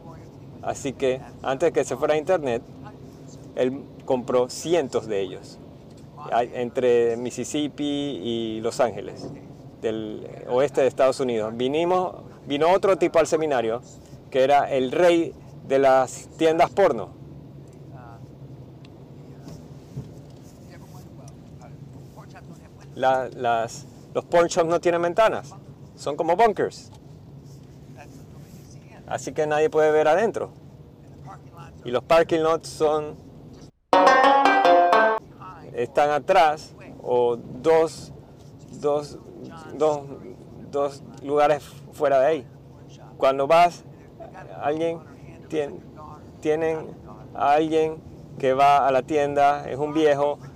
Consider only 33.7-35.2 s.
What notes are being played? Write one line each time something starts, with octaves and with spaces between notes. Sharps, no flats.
F#3
C4
C#4
G4
F3
A3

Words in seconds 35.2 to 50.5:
están atrás o dos, dos, dos, dos lugares fuera de ahí. Cuando vas, alguien tien- tienen a alguien que va a la tienda, es un viejo,